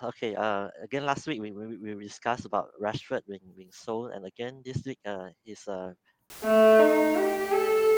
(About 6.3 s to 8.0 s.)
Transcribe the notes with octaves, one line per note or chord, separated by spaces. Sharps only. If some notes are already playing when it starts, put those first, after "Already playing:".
A3
D#4
G4
A4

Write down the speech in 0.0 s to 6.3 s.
Okay, uh, again last week we, we, we discussed about Rashford being being sold, and again this week uh, he's uh